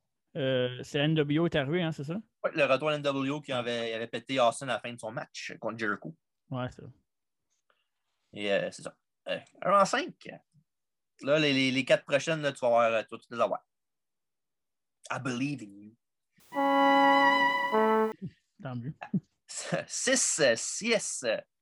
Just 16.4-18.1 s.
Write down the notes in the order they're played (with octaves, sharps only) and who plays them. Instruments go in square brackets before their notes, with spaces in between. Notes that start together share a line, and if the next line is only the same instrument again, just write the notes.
[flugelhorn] C#4 [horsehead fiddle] B5
[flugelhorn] A3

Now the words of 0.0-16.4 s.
euh, c'est NWO est arrivé, hein, c'est ça? Ouais, le retour à NWO qui avait, avait pété Austin à la fin de son match contre Jericho. Ouais, c'est ça. Et euh, c'est ça. Euh, un en cinq. Là, les, les, les quatre prochaines, là, tu vas avoir, tu vas toutes les avoir. I believe in you.